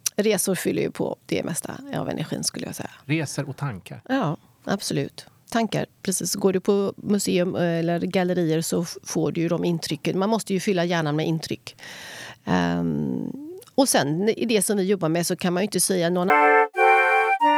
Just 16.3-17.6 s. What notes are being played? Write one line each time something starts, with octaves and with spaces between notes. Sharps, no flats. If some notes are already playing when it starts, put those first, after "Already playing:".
Already playing: D4 A4 C5 F#5
F#4 A4 C5 G5
D4 A#5